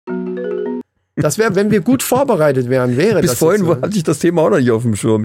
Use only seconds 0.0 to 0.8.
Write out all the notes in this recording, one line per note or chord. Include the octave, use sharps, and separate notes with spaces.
F#3 B3 F#4
F#4
B4
G#4
F#4
G#4
B3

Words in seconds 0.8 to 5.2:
Das wäre, wenn wir gut vorbereitet wären, wäre Bis das. vorhin jetzt so. hatte ich das Thema auch noch nicht auf dem Schirm.